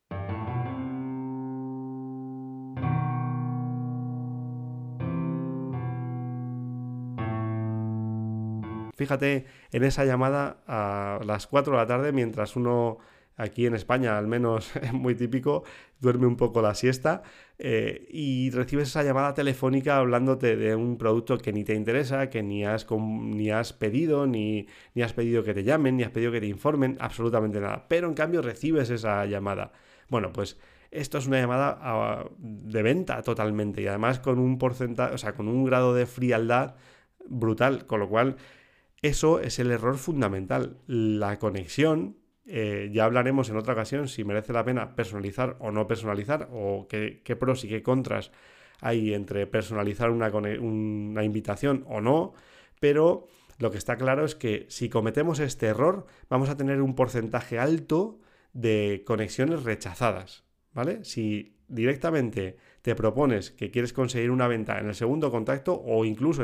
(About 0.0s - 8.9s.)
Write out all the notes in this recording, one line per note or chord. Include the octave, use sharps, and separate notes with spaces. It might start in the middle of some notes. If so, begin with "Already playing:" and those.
G2
A2
B2
C3
C3
B2 D#3
C3 E3
B2
A2
A2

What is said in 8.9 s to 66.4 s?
Fíjate en esa llamada a las 4 de la tarde, mientras uno aquí en España, al menos es muy típico, duerme un poco la siesta eh, y recibes esa llamada telefónica hablándote de un producto que ni te interesa, que ni has, ni has pedido, ni, ni has pedido que te llamen, ni has pedido que te informen, absolutamente nada. Pero en cambio recibes esa llamada. Bueno, pues esto es una llamada ah, de venta totalmente y además con un porcentaje, o sea, con un grado de frialdad brutal, con lo cual eso es el error fundamental. La conexión, eh, ya hablaremos en otra ocasión si merece la pena personalizar o no personalizar, o qué, pros y qué contras hay entre personalizar una, una invitación o no, pero lo que está claro es que si cometemos este error, vamos a tener un porcentaje alto de conexiones rechazadas. ¿vale? Si directamente te propones que quieres conseguir una venta en el segundo contacto o incluso